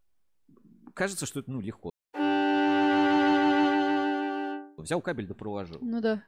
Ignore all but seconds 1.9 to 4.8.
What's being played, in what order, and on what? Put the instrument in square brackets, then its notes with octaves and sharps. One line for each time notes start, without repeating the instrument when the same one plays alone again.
[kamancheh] D4 G4